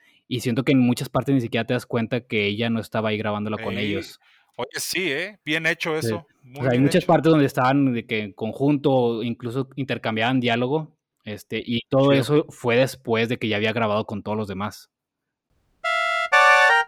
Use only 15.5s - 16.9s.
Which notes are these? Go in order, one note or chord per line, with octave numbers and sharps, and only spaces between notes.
E5 F5
C#5 D5 F#5 A5 D6
A#4 G5 A#5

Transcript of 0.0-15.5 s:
Y siento que en muchas partes ni siquiera te das cuenta que ella no estaba ahí grabándola con ellos. Oye, sí, ¿eh? Bien hecho eso. muy O sea, hay muchas hecho. partes donde estaban de que en conjunto, incluso intercambiaban diálogo, este, y todo eso fue después de que ya había grabado con todos los demás.